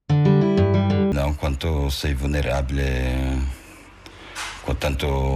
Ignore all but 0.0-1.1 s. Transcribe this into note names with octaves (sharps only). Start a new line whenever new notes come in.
D3
G3
E4
G2
G3
D3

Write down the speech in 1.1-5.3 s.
no? quanto sei vulnerabile, quanto,